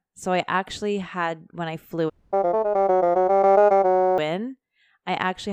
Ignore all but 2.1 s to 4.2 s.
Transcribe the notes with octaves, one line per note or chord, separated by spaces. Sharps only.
G3
F3
A3
G#3
G3
F#3
F3
F#3
G3
G3
G#3
G3
F#3